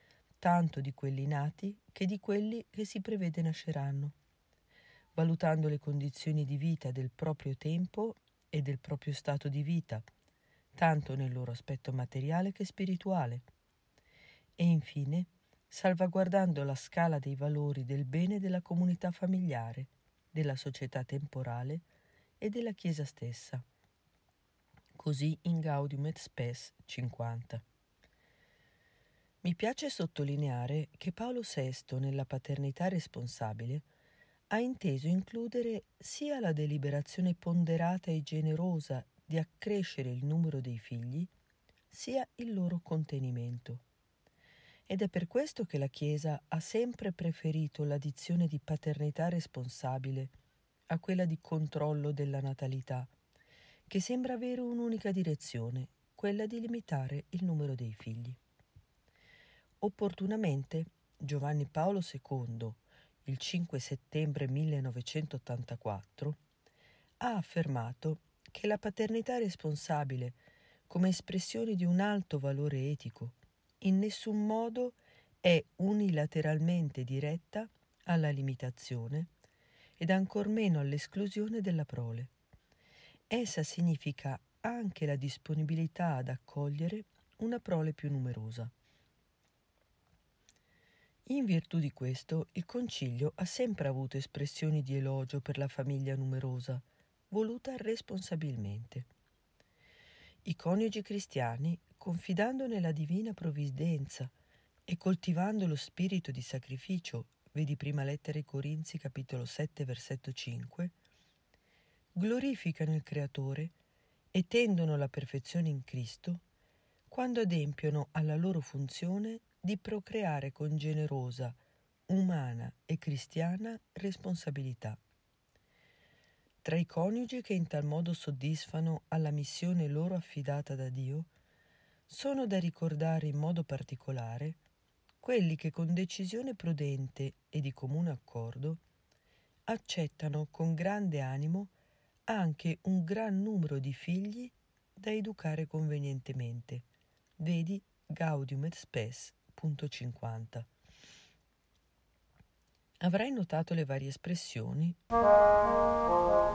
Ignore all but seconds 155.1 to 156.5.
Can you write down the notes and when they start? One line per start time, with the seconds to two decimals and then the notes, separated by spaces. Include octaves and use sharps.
155.11 A#3
155.22 G#3
155.64 A#3
156.06 F3
156.27 G#3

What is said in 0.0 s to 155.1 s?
tanto di quelli nati che di quelli che si prevede nasceranno, valutando le condizioni di vita del proprio tempo e del proprio stato di vita, tanto nel loro aspetto materiale che spirituale. E infine, salvaguardando la scala dei valori del bene della comunità familiare, della società temporale e della Chiesa stessa. Così in Gaudium et Spes 50. Mi piace sottolineare che Paolo VI nella paternità responsabile ha inteso includere sia la deliberazione ponderata e generosa di accrescere il numero dei figli, sia il loro contenimento. Ed è per questo che la Chiesa ha sempre preferito l'addizione di paternità responsabile a quella di controllo della natalità, che sembra avere un'unica direzione, quella di limitare il numero dei figli. Opportunamente Giovanni Paolo II, il 5 settembre 1984, ha affermato che la paternità responsabile, come espressione di un alto valore etico, in nessun modo è unilateralmente diretta alla limitazione ed ancor meno all'esclusione della prole. Essa significa anche la disponibilità ad accogliere una prole più numerosa. In virtù di questo, il Concilio ha sempre avuto espressioni di elogio per la famiglia numerosa, voluta responsabilmente. I coniugi cristiani, confidando nella divina provvidenza e coltivando lo spirito di sacrificio, vedi prima lettera ai Corinzi capitolo 7 versetto 5, glorificano il Creatore e tendono alla perfezione in Cristo quando adempiono alla loro funzione di procreare con generosa, umana e cristiana responsabilità. Tra i coniugi che in tal modo soddisfano alla missione loro affidata da Dio, sono da ricordare in modo particolare quelli che con decisione prudente e di comune accordo accettano con grande animo anche un gran numero di figli da educare convenientemente. Vedi Gaudium et Spes punto 50. Avrai notato le varie espressioni,